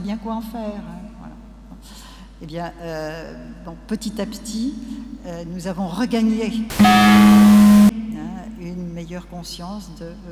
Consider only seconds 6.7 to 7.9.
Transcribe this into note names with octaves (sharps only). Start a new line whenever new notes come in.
G#3 F#5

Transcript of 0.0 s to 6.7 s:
bien quoi en faire. Hein, eh bien, petit à petit, nous avons regagné